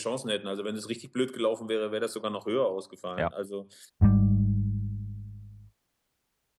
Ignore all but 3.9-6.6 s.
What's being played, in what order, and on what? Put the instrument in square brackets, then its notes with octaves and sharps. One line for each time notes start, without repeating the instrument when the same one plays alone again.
[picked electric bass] G#1 G#2 B2 G3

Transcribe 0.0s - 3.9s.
Chancen hätten. Also wenn es richtig blöd gelaufen wäre, wäre das sogar noch höher ausgefallen. Ja. Also